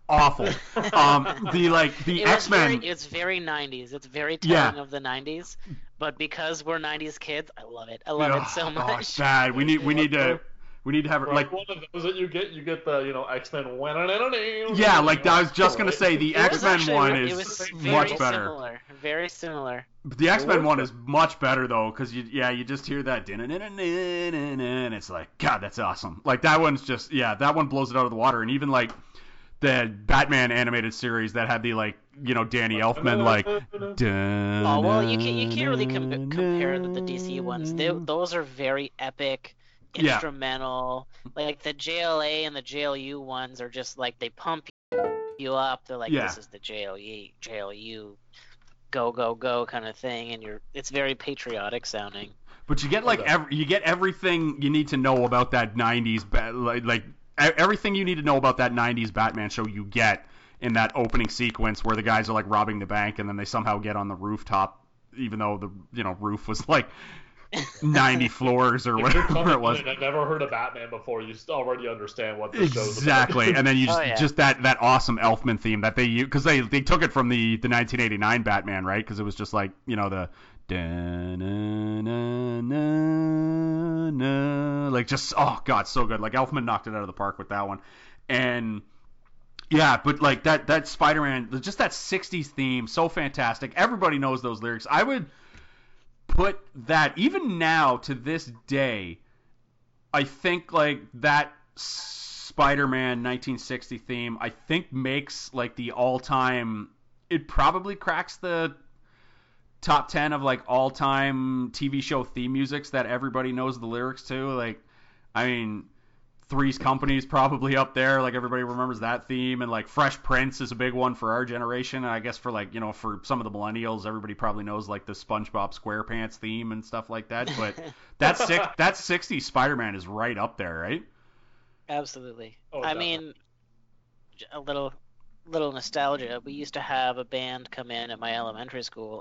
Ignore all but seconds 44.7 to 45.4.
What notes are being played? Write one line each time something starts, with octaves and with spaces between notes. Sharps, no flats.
B4
F5
A4